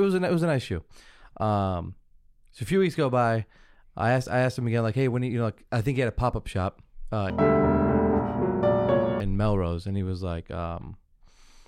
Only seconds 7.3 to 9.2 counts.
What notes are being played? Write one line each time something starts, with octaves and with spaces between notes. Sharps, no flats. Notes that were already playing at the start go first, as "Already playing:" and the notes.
Already playing: E1
D2 D3 G3 E5
E1
D2 D3 G3
A#1
A#2 F#3
A#1 D5
A#2 F#3 C#5